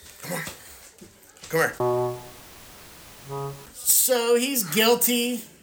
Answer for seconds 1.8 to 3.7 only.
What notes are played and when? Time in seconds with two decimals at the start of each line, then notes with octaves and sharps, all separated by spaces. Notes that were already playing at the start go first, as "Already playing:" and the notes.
Already playing: B2
3.25 C#3